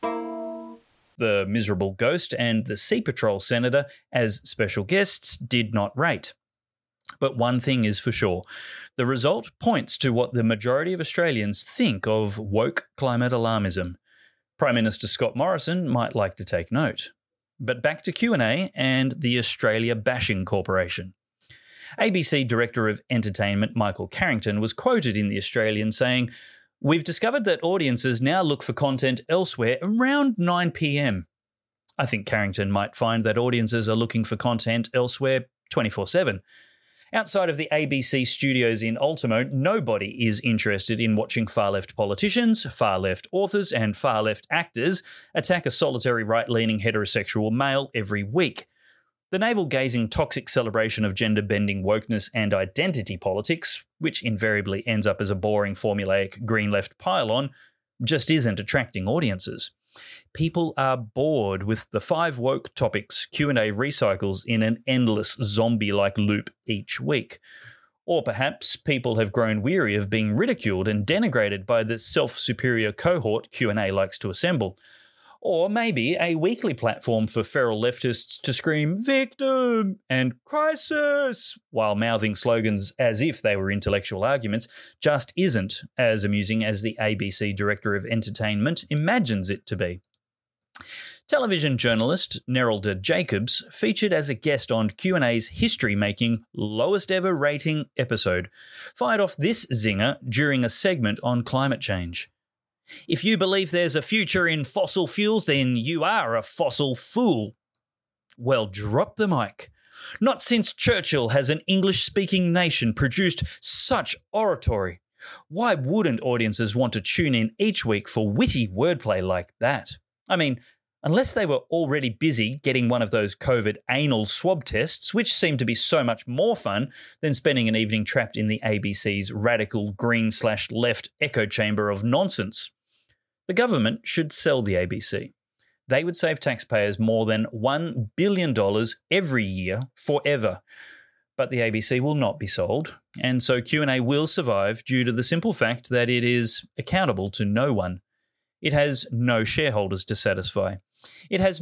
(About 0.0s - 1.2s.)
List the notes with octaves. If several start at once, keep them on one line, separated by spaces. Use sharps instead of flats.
A#3 E4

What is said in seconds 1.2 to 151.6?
the miserable ghost and the Sea Patrol senator as special guests, did not rate. But one thing is for sure the result points to what the majority of Australians think of woke climate alarmism. Prime Minister Scott Morrison might like to take note. But back to Q&A and the Australia Bashing Corporation. ABC Director of Entertainment Michael Carrington was quoted in The Australian saying, We've discovered that audiences now look for content elsewhere around 9 pm. I think Carrington might find that audiences are looking for content elsewhere 24 7. Outside of the ABC studios in Ultimo, nobody is interested in watching far left politicians, far left authors, and far left actors attack a solitary right leaning heterosexual male every week. The navel gazing toxic celebration of gender bending wokeness and identity politics, which invariably ends up as a boring formulaic green left pylon, just isn't attracting audiences. People are bored with the five woke topics Q&A recycles in an endless zombie-like loop each week. Or perhaps people have grown weary of being ridiculed and denigrated by the self-superior cohort Q&A likes to assemble. Or maybe a weekly platform for feral leftists to scream victim and crisis while mouthing slogans as if they were intellectual arguments just isn't as amusing as the ABC Director of Entertainment imagines it to be. Television journalist Narelda Jacobs featured as a guest on Q&A's history-making lowest ever rating episode, fired off this zinger during a segment on climate change. If you believe there's a future in fossil fuels, then you are a fossil fool. Well, drop the mic. Not since Churchill has an English speaking nation produced such oratory. Why wouldn't audiences want to tune in each week for witty wordplay like that? I mean, unless they were already busy getting one of those COVID anal swab tests, which seemed to be so much more fun than spending an evening trapped in the ABC's radical green slash left echo chamber of nonsense. The government should sell the ABC. They would save taxpayers more than $1 billion every year forever. But the ABC will not be sold, and so Q&A will survive due to the simple fact that it is accountable to no one. It has no shareholders to satisfy. It has